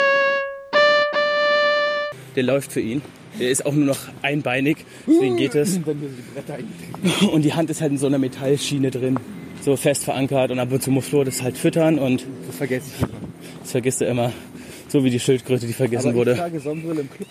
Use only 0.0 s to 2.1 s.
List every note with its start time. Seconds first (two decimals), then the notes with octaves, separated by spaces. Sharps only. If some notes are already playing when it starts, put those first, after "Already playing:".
Already playing: C#5
0.73 D5
1.14 D5